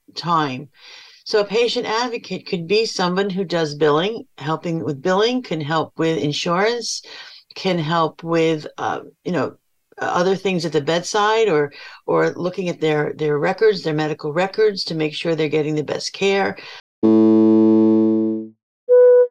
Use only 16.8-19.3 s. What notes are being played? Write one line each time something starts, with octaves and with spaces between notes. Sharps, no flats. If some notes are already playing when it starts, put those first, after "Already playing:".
A2
B4